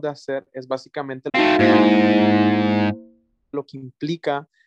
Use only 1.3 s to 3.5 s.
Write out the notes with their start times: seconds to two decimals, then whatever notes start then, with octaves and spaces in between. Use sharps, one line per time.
1.35 A3 C4 D#4 F#4 F5
1.59 G#2 A#3 E4 C5